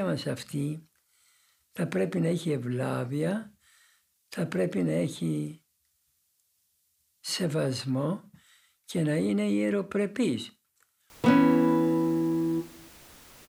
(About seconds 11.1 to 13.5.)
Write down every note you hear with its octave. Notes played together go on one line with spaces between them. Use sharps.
E3 B3 C#4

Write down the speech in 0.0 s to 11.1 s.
μας αυτή θα πρέπει να έχει ευλάβεια θα πρέπει να έχει σεβασμό και να είναι ιεροπρεπής.